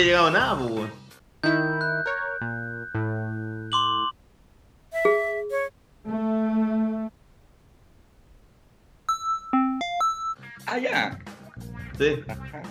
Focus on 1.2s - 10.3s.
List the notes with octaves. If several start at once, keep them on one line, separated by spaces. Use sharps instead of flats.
D#3 E4 G6
F#6
A#4 C#5
A#2
A2
C6 D6 F#7
E5
G#4
C#5
A3
E6
C4
F5
E6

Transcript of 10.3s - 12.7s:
Ah, ya. Sí.